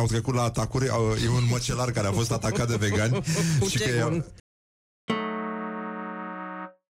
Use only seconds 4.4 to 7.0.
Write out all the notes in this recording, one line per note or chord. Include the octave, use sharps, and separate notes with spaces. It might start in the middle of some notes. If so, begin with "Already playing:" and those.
F#3 A3 D#4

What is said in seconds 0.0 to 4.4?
au trecut la atacuri, au- e un măcelar care a fost atacat de vegani și că i-au-